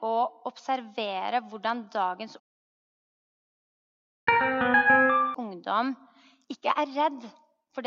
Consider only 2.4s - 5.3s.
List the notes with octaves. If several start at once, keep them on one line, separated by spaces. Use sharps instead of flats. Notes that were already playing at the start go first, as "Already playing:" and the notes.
A#4
C4
B3
G#5
C4
D6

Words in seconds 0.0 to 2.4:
å observere hvordan dagens